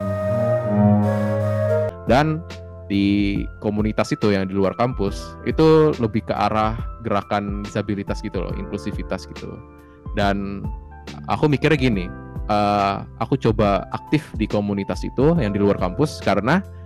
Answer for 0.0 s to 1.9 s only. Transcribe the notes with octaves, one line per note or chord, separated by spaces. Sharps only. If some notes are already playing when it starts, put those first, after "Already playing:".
Already playing: G2 D#5
A#2
G#2
C#5
D#5
A#4